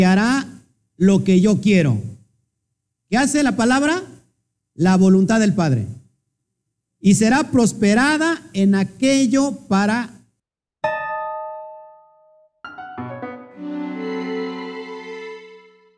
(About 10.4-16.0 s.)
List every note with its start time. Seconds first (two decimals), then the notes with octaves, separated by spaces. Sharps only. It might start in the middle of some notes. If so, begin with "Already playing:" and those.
10.84 D#5 A5
12.64 F6
12.78 F#5
12.98 B2
13.10 C#5
13.22 B3
13.55 F#3 C4 D4
13.93 A4 B5 C7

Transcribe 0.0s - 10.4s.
hará lo que yo quiero. ¿Qué hace la palabra? La voluntad del Padre. Y será prosperada en aquello para